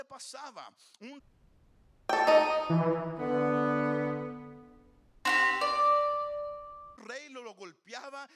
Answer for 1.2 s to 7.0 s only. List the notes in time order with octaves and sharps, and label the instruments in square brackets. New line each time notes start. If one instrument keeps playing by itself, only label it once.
[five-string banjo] A4 G5
D#4 D#5
[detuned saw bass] E3
[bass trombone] D3 [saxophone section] B3
[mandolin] C4 F#4 G4
D5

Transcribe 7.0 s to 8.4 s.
rey lo, golpeaba,